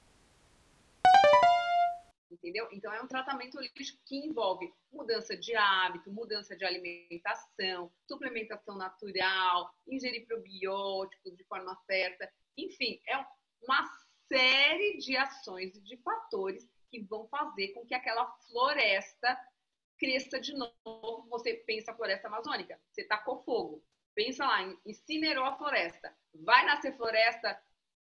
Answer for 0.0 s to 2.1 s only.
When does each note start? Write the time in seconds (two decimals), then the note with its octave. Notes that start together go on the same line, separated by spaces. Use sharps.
1.05 F#5
1.14 G5
1.24 D5
1.33 B5
1.43 F5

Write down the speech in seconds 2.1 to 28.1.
entendeu? Então é um tratamento holístico que envolve mudança de hábito, mudança de alimentação, suplementação natural, ingerir probióticos de forma certa, enfim, é uma série de ações e de fatores que vão fazer com que aquela floresta cresça de novo. Você pensa floresta amazônica, você tacou fogo. Pensa lá, incinerou a floresta. Vai nascer floresta